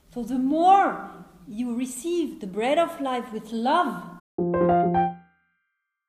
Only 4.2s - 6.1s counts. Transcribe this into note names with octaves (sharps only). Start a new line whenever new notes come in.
F3
C5
F3
F5
F3
G5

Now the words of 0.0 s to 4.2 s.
So the more you receive the bread of life with love